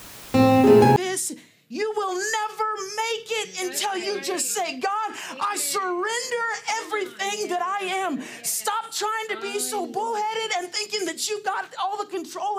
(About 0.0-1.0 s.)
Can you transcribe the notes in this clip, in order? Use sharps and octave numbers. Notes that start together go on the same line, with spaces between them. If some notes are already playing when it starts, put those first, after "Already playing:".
A2 C4
A#2 A3 G#4
C3 B3 G#5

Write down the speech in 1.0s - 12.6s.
this. You will never make it until you just say, God, I surrender everything that I am. Stop trying to be so bullheaded and thinking that you've got all the control